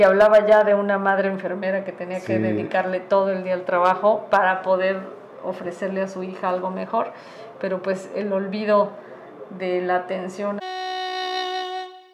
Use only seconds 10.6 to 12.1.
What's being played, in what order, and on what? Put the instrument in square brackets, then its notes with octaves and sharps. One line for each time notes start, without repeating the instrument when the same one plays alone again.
[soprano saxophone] F#4